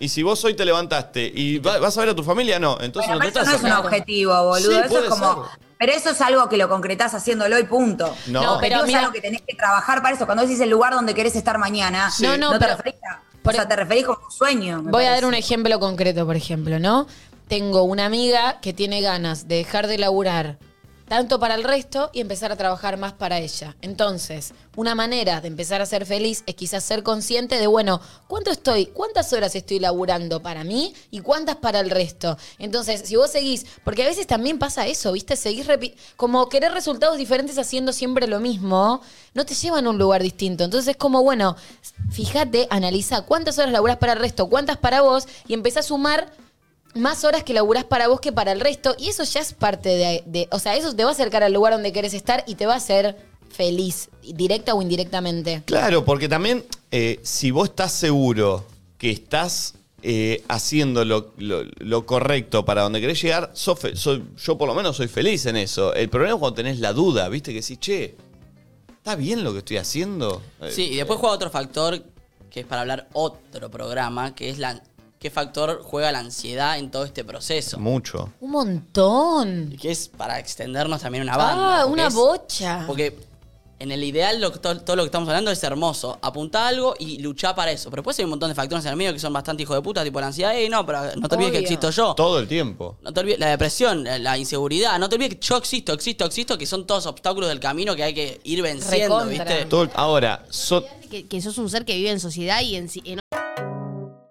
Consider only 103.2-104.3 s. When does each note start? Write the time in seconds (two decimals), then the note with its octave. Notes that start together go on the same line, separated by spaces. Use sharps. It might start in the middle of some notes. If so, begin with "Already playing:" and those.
103.32 D4 E4 D#5 F#5
103.57 C#3 G3 B3